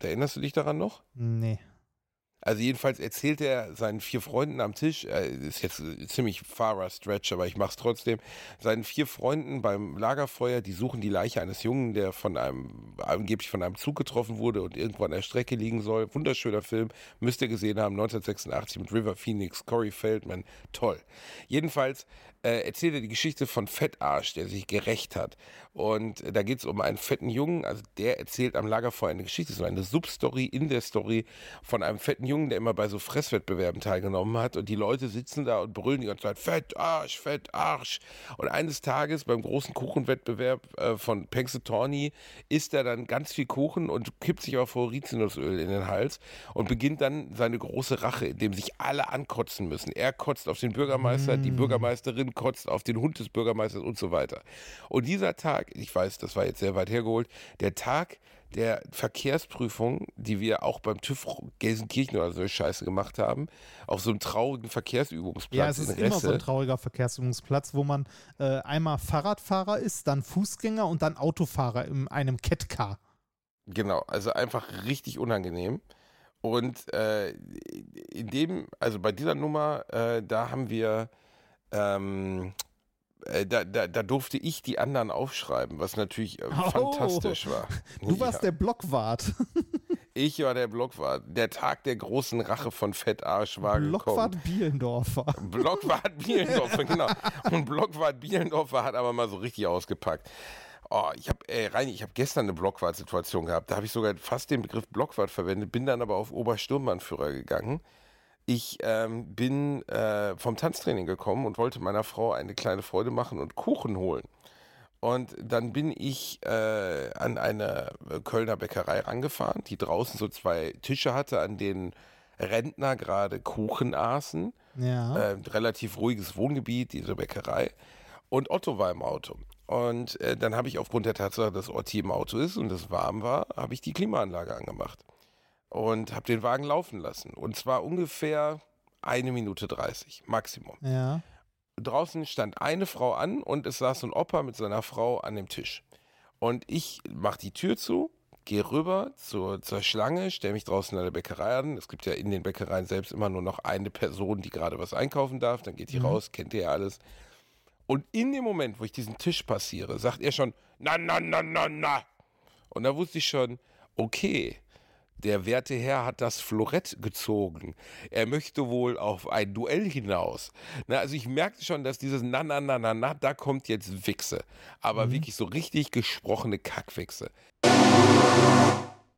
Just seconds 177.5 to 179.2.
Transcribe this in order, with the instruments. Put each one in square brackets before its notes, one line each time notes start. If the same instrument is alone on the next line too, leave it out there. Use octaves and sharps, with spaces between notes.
[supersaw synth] G#2 C3 B3 D4 F4 F#4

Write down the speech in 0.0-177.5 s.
Erinnerst du dich daran noch? Nee. Also jedenfalls erzählt er seinen vier Freunden am Tisch, äh, ist jetzt ziemlich farer Stretch, aber ich mach's trotzdem, seinen vier Freunden beim Lagerfeuer, die suchen die Leiche eines Jungen, der von einem, angeblich von einem Zug getroffen wurde und irgendwo an der Strecke liegen soll. Wunderschöner Film, müsst ihr gesehen haben, 1986 mit River Phoenix, Corey Feldman, toll. Jedenfalls äh, erzählt er die Geschichte von Fettarsch, der sich gerecht hat. Und äh, da geht's um einen fetten Jungen, also der erzählt am Lagerfeuer eine Geschichte, so eine Substory in der Story von einem fetten Jungen, der immer bei so Fresswettbewerben teilgenommen hat und die Leute sitzen da und brüllen die ganze Zeit Fettarsch, Fettarsch. Und eines Tages beim großen Kuchenwettbewerb äh, von Pennsylvania isst er dann ganz viel Kuchen und kippt sich auch vor Rizinusöl in den Hals und beginnt dann seine große Rache, indem sich alle ankotzen müssen. Er kotzt auf den Bürgermeister, die Bürgermeisterin kotzt auf den Hund des Bürgermeisters und so weiter. Und dieser Tag, ich weiß, das war jetzt sehr weit hergeholt, der Tag der Verkehrsprüfung, die wir auch beim TÜV Gelsenkirchen oder so eine Scheiße gemacht haben, auf so einem traurigen Verkehrsübungsplatz Ja, es ist immer so ein trauriger Verkehrsübungsplatz, wo man äh, einmal Fahrradfahrer ist, dann Fußgänger und dann Autofahrer in einem Catcar. Genau, also einfach richtig unangenehm. Und äh, in dem, also bei dieser Nummer, äh, da haben wir, ähm, äh, da, da, da durfte ich die anderen aufschreiben, was natürlich äh, Oh. fantastisch war. Du warst Ja. der Blockwart. Ich war der Blockwart. Der Tag der großen Rache von Fettarsch war Blockwart gekommen. Bielendorfer. Blockwart Bielendorfer, genau. Und Blockwart Bielendorfer hat aber mal so richtig ausgepackt. Oh, ich habe, ey, Reini, ich habe gestern eine Blockwart-Situation gehabt. Da habe ich sogar fast den Begriff Blockwart verwendet, bin dann aber auf Obersturmbannführer gegangen. Ich ähm, bin äh, vom Tanztraining gekommen und wollte meiner Frau eine kleine Freude machen und Kuchen holen. Und dann bin ich äh, an eine Kölner Bäckerei rangefahren, die draußen so zwei Tische hatte, an denen Rentner gerade Kuchen aßen. Ja. Äh, relativ ruhiges Wohngebiet, diese Bäckerei. Und Otto war im Auto. Und äh, dann habe ich aufgrund der Tatsache, dass Otti im Auto ist und es warm war, habe ich die Klimaanlage angemacht. Und habe den Wagen laufen lassen. Und zwar ungefähr eine Minute 30, Maximum. Ja. Draußen stand eine Frau an und es saß ein Opa mit seiner Frau an dem Tisch. Und ich mache die Tür zu, gehe rüber zur, zur Schlange, stelle mich draußen an der Bäckerei an. Es gibt ja in den Bäckereien selbst immer nur noch eine Person, die gerade was einkaufen darf. Dann geht die raus, kennt ihr ja alles. Und in dem Moment, wo ich diesen Tisch passiere, sagt er schon, na, na, na, na, na. Und da wusste ich schon, okay, der werte Herr hat das Florett gezogen. Er möchte wohl auf ein Duell hinaus. Na, also ich merkte schon, dass dieses na, na, na, na, na, da kommt jetzt Wichse. Aber wirklich so richtig gesprochene Kackwichse.